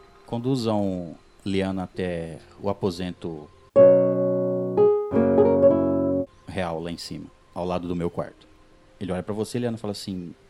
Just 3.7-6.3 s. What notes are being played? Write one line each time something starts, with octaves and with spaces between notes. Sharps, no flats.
B2 F#3 C#4 C#5
G#4
F#2 C#3 F#3 A#3
G#4
A#4
C#5
E4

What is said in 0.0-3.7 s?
conduzam Liana até o aposento